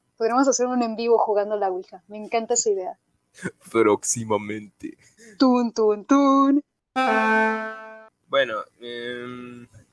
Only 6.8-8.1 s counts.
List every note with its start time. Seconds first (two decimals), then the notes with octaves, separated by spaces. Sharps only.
6.96 C4
7.08 A3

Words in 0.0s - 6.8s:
Podríamos hacer un en vivo jugando la Ouija. Me encanta esa idea. Próximamente. Tun, tun, tun.